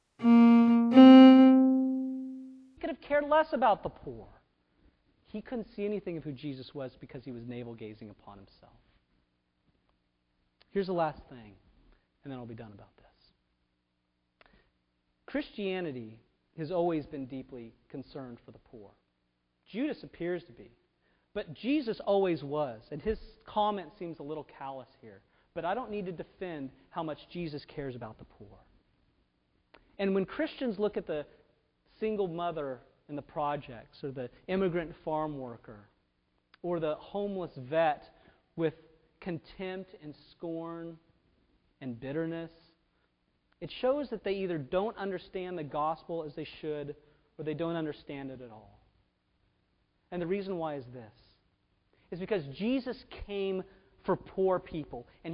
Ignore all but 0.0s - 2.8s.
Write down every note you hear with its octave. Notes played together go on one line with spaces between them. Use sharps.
A#3
C4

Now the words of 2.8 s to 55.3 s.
could have cared less about the poor. He couldn't see anything of who Jesus was because he was navel gazing upon himself. Here's the last thing, and then I'll be done about this. Christianity has always been deeply concerned for the poor. Judas appears to be. But Jesus always was, and his comment seems a little callous here. But I don't need to defend how much Jesus cares about the poor. And when Christians look at the single mother in the projects, or the immigrant farm worker, or the homeless vet with contempt and scorn and bitterness, it shows that they either don't understand the gospel as they should, or they don't understand it at all. And the reason why is this is because Jesus came for poor people, and